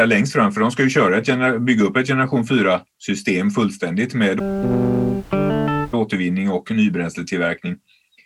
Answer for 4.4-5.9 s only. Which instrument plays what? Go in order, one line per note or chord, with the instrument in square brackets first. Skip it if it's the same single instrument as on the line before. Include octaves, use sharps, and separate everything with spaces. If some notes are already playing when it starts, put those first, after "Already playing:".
Already playing: [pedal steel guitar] G3
[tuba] B2
[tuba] D3 [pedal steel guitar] G3
[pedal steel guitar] A3
A4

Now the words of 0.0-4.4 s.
längst fram för de ska ju köra ett, bygga upp ett generation 4-system fullständigt med